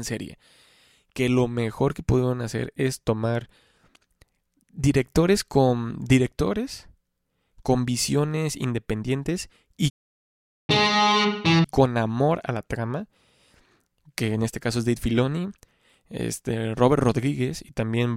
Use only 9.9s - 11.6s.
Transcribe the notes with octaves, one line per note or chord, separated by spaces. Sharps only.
G#3
E3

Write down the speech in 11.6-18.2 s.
con amor a la trama, que en este caso es Dave Filoni, este, Robert Rodríguez y también